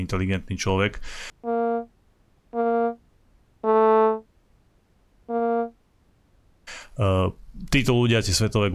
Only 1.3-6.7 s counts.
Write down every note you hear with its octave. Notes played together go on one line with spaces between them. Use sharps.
A#3
A#3
A3
A#3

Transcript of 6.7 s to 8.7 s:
Uh, títo ľudia, tie svetové